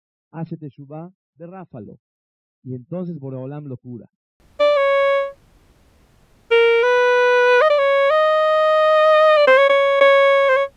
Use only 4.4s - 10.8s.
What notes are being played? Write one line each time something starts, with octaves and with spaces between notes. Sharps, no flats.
D5
C#5
A#4
B4
D#5
D5
C#5
D#5
D5
C5
C#5
C#5
C#5
C5
C#5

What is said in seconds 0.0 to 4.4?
hace teshuva, de ráfalo. Y entonces Boreolam lo cura.